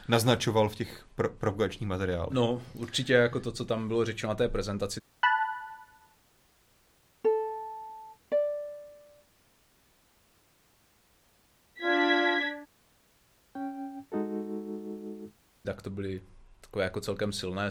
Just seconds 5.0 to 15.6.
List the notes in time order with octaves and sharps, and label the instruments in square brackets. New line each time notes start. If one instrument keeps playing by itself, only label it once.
[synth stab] A5 B5 F#6
[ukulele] A4
D5
[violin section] D4 G#6 B6 [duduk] F4
[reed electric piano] C#4 G5
G#3 D#4 F#4 A4